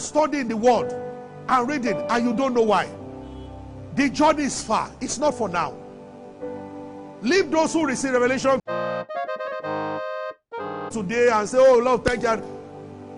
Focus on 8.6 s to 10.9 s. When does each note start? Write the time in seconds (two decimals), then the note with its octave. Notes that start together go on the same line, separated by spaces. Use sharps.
8.68 A#2 F3 C5 D#5
9.09 D#5
9.15 C#5 F5
9.27 C5 D#5
9.39 C5 D#5
9.46 C#5
9.51 C5 D#5
9.63 G#2 D#3 C5 D#5
10.52 A#4
10.58 G2 D#3 G#4 C5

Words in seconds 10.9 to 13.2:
today and say, Oh Lord, thank you.